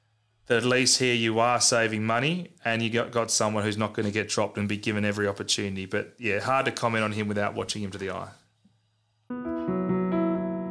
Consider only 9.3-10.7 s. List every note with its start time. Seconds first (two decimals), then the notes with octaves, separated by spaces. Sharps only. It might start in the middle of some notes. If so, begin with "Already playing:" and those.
Already playing: B3
9.45 E4
9.68 F#3
9.89 F#3
10.12 E4
10.35 E4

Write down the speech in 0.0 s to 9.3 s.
that at least here you are saving money and you got, got someone who's not going to get dropped and be given every opportunity. But yeah, hard to comment on him without watching him to the eye.